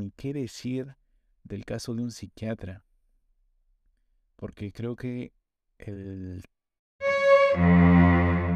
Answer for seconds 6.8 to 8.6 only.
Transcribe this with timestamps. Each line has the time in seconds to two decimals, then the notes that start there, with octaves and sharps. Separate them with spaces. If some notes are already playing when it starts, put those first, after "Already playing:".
7.04 C#5
7.54 F2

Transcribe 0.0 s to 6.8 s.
ni qué decir del caso de un psiquiatra, porque creo que el